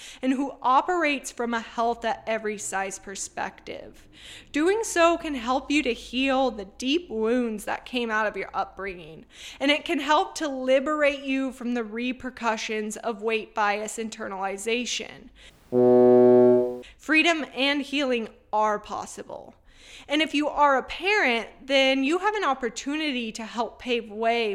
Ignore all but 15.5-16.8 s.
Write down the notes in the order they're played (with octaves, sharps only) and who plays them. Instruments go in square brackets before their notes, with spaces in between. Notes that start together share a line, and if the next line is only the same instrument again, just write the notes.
[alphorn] B2